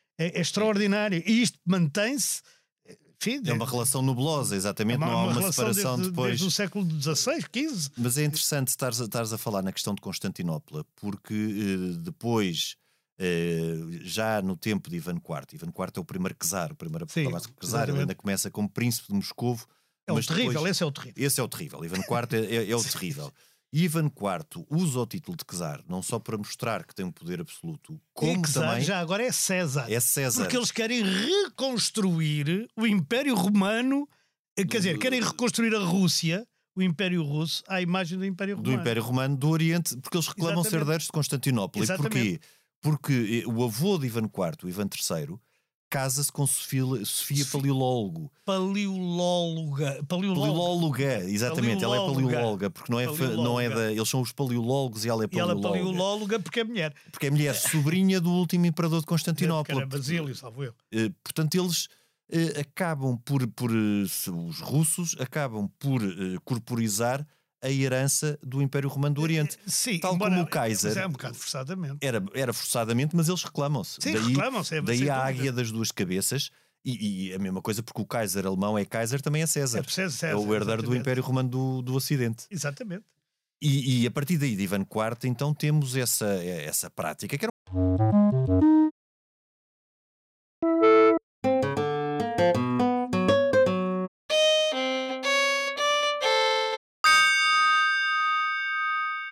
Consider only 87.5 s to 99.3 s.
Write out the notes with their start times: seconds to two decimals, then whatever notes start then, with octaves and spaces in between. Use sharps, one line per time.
87.70 F#2
87.98 A2
88.12 G#3
88.32 C3
88.47 F#2
88.61 D#4
90.63 E4
90.82 A4
91.44 C4
91.62 C#3
91.77 D3
92.20 A#3
92.38 F3
92.54 B2
92.79 B3
93.13 F#3
93.28 C#5
93.53 C5
93.66 F#3
94.29 D#5
94.74 C4
95.23 C#5
95.78 D5
96.21 A4 C5
97.04 D#6 G6 C#7